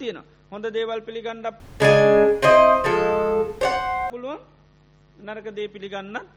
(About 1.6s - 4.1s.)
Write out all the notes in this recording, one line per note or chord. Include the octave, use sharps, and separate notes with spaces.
C#3 G#3 D4 G#5
C4 E4 C5 D#5
F3 G#3 A4
C5 C#5 F#5